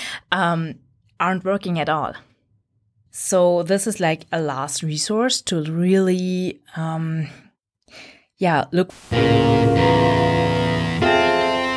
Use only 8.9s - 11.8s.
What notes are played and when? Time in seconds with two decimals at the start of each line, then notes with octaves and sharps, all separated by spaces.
9.12 D1 A#2 C#3 F4 A#4
9.76 E2 B4 A#5
11.02 F2 C4 F4 G#4 E5 G5 A5